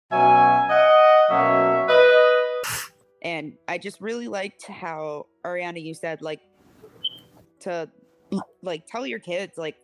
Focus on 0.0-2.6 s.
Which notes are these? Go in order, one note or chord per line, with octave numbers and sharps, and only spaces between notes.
B2 F#3 C#4 E5 G#5
D#5 F#5
B2 F#3 A#3 C#4 C#5 E5
B4 D#5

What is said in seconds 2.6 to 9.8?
and I just really liked how Ariana, you said like to like tell your kids like